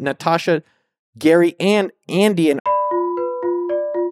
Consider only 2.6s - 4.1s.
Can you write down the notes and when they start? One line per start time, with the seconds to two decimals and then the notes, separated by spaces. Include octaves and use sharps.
2.66 D5 B5
2.91 F4
3.17 B4
3.43 F4
3.69 D5
3.94 F4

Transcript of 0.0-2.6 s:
Natasha, Gary, and Andy, and